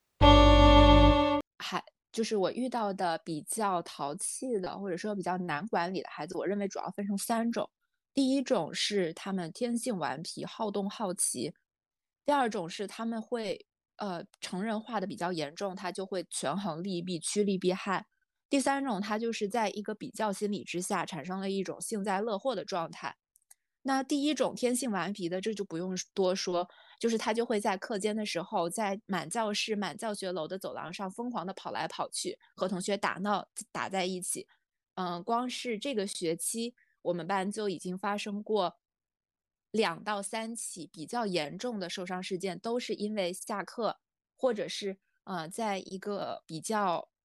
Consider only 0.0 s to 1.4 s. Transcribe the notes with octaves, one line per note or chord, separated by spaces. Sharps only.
G#1 G2 D4 C#5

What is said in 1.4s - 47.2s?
还就是我遇到的比较淘气的，或者说比较难管理的孩子，我认为主要分成三种。第一种是他们天性顽皮、好动、好奇；第二种是他们会呃成人化的比较严重，他就会权衡利弊、趋利避害。第三种，他就是在一个比较心理之下产生了一种幸灾乐祸的状态。那第一种天性顽皮的，这就不用多说，就是他就会在课间的时候，在满教室、满教学楼的走廊上疯狂的跑来跑去，和同学打闹打在一起。嗯，光是这个学期，我们班就已经发生过两到三起比较严重的受伤事件，都是因为下课或者是呃，在一个比较。